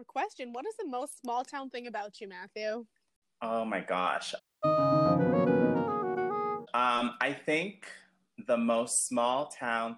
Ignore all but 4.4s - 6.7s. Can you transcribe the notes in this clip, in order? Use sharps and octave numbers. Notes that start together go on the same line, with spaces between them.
D#3 D#5
C#3
D#3
C#3 F3
D#3 F#3 B4
B3
F#3 A#3 C#5
A#3 C#4 B4
B3 D#4
A#3 C#4 A#4
G#4
F#4
F#4
G#4